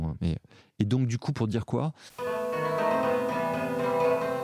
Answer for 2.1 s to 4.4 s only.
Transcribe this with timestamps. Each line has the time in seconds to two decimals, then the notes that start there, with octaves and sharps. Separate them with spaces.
2.18 B3
2.27 A3
2.52 D#3 F#4
2.65 E4
2.78 A3 D#4
2.91 C4
3.03 C3 B3
3.28 E3 G3 B3
3.53 C3 B3
3.79 E3 G3 C4
4.00 C3 A3 B3
4.21 C4